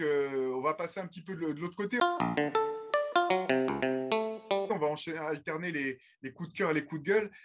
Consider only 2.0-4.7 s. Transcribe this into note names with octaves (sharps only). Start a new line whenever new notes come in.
F4
A#1
D3
A4
D5
F4
F#3
C3
C#2
C3
A3
G3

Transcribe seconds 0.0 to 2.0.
Euh, on va passer un petit peu de, l'autre côté.